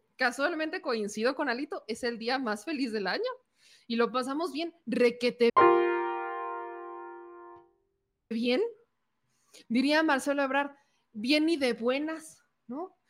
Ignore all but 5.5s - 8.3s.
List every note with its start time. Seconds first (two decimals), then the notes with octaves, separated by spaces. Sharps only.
5.57 F4 G4 A#4 C6